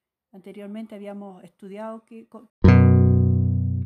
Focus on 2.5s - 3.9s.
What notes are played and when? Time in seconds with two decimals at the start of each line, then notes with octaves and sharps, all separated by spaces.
2.64 F#2 B2